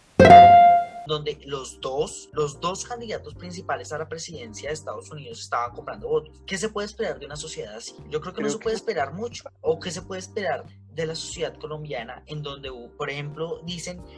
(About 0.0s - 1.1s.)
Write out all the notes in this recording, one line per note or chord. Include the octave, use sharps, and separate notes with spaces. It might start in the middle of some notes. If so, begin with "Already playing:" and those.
C5
E5
F5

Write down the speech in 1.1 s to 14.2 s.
donde los dos, los dos candidatos principales a la presidencia de Estados Unidos estaban comprando votos. ¿Qué se puede esperar de una sociedad así? Yo creo que no se puede esperar mucho. ¿O qué se puede esperar de la sociedad colombiana en donde, por ejemplo, dicen